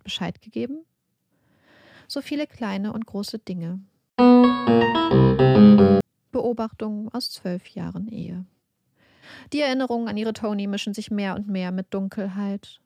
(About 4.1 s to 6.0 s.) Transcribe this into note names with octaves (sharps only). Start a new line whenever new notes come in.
B3
C#5
A#2
A#5
E4
C2
C3
G#2
G2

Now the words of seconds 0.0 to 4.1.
Bescheid gegeben? So viele kleine und große Dinge.